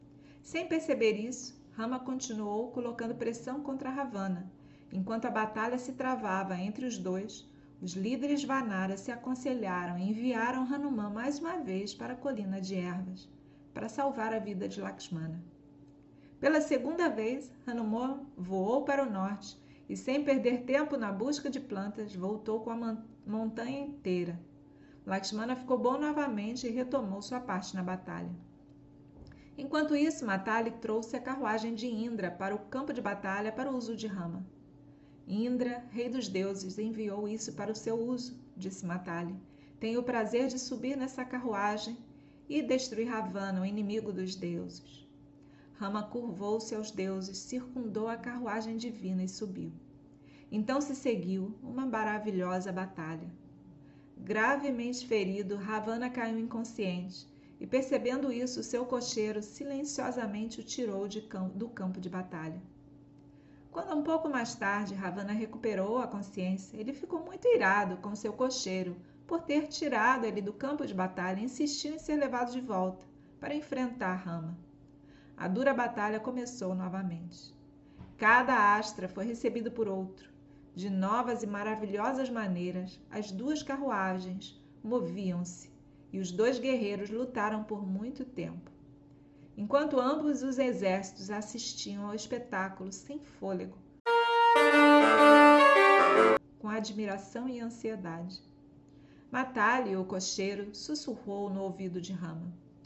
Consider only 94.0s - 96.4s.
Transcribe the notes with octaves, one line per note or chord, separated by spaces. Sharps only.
A#4
D4
D4
A2
D4
C#5
G4
F2
A2